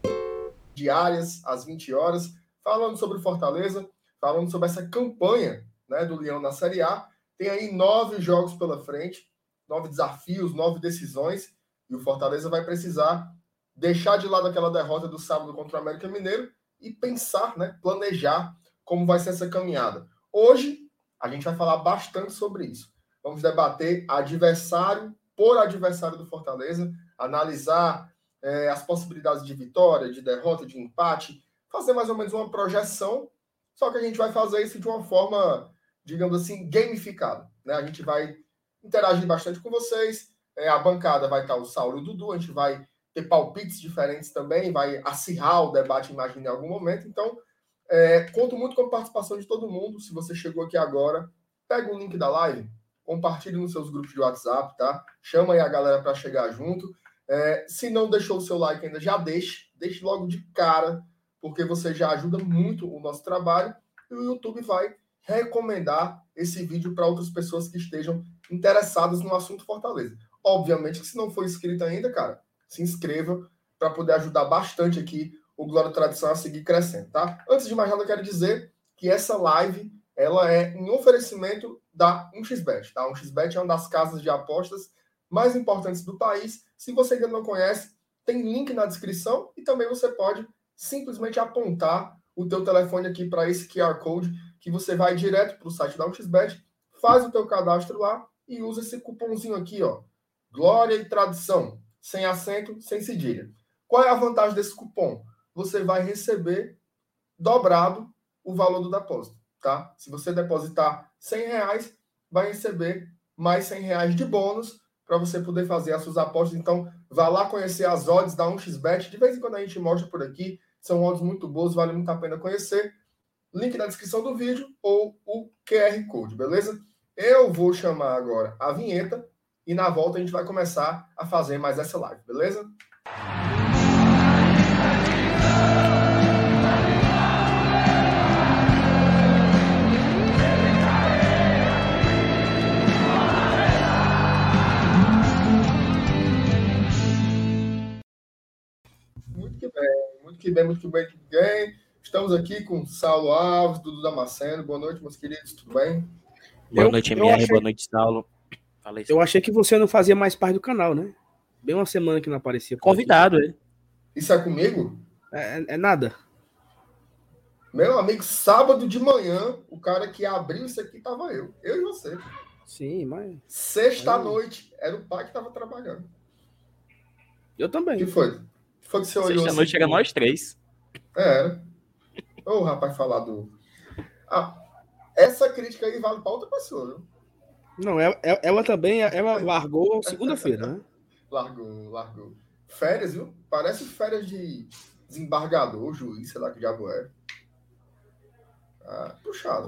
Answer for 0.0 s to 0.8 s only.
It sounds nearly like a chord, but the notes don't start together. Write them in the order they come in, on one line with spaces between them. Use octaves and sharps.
C5 A4 F#4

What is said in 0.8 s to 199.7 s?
diárias, às 20 horas, falando sobre Fortaleza, falando sobre essa campanha né, do Leão na Série A. Tem aí nove jogos pela frente, nove desafios, nove decisões, e o Fortaleza vai precisar deixar de lado aquela derrota do sábado contra o América Mineiro e pensar, né, planejar como vai ser essa caminhada. Hoje a gente vai falar bastante sobre isso. Vamos debater adversário por adversário do Fortaleza, analisar é, as possibilidades de vitória, de derrota, de empate, fazer mais ou menos uma projeção. Só que a gente vai fazer isso de uma forma, digamos assim, gamificada. Né? A gente vai interagir bastante com vocês. É, a bancada vai estar o Saulo e o Dudu, a gente vai ter palpites diferentes também, vai acirrar o debate, imagino, em algum momento. Então, é, conto muito com a participação de todo mundo. Se você chegou aqui agora, pega o link da live, compartilhe nos seus grupos de WhatsApp, tá? Chama aí a galera para chegar junto. É, se não deixou o seu like ainda, já deixe. Deixe logo de cara, porque você já ajuda muito o nosso trabalho e o YouTube vai recomendar esse vídeo para outras pessoas que estejam interessadas no assunto Fortaleza. Obviamente que se não for inscrito ainda, cara, se inscreva para poder ajudar bastante aqui o Glória Tradição a seguir crescendo, tá? Antes de mais nada, eu quero dizer que essa live ela é em oferecimento da 1xBet, tá? 1xBet é uma das casas de apostas mais importantes do país. Se você ainda não conhece, tem link na descrição e também você pode simplesmente apontar o teu telefone aqui para esse QR Code que você vai direto para o site da 1xBet, faz o teu cadastro lá e usa esse cupomzinho aqui, ó. Glória e Tradição sem acento, sem cedilha. Qual é a vantagem desse cupom? Você vai receber dobrado o valor do depósito, tá? Se você depositar 100 reais, vai receber mais 100 reais de bônus para você poder fazer as suas apostas. Então, vá lá conhecer as odds da 1xBet. De vez em quando a gente mostra por aqui. São odds muito boas, vale muito a pena conhecer. Link na descrição do vídeo ou o QR Code, beleza? Eu vou chamar agora a vinheta e na volta a gente vai começar a fazer mais essa live, beleza? Muito que bem, muito que bem, que bem. Estamos aqui com Saulo Alves, Dudu Damasceno. Boa noite, meus queridos, tudo bem? Boa noite, MR, achei... boa noite, Saulo. Falei eu achei que você não fazia mais parte do canal, né? Bem uma semana que não aparecia. Convidado, ele. Isso é comigo? É, é, nada. Meu amigo, sábado de manhã, o cara que abriu isso aqui tava eu. Eu e você. Sim, mas. Sexta-noite, era o pai que tava trabalhando. Eu também. O que foi? O que foi que você olhou? Assim, chega nós três. É, era. Ô, rapaz, falar do. Ah, essa crítica aí vale pra outra pessoa, viu? Não, ela, ela também ela largou segunda-feira, né? Largou, largou. Férias, viu? Parece férias de desembargador, juiz, sei lá que diabo é. Ah, puxado,